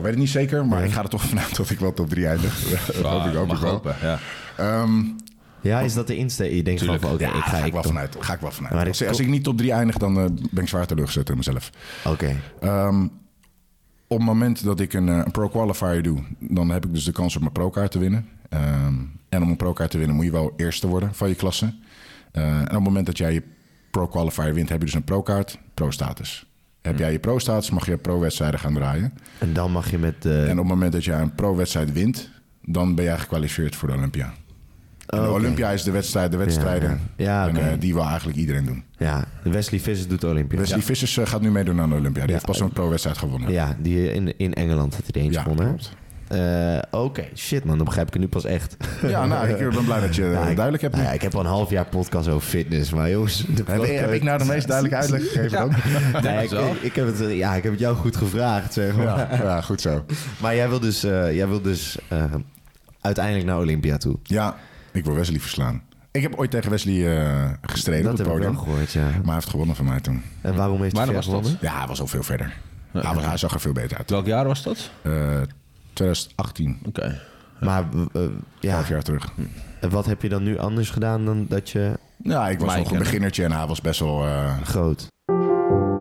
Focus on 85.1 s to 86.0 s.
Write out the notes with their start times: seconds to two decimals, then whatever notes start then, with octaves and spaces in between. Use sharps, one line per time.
85.29 F3 G4
85.49 F4
85.70 G2 G4